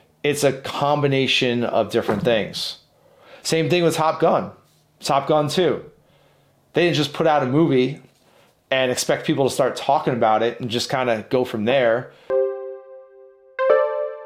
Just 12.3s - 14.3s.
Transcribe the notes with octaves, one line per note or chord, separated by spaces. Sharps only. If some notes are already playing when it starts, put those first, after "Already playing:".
Already playing: G4 C5
C5
A4 D5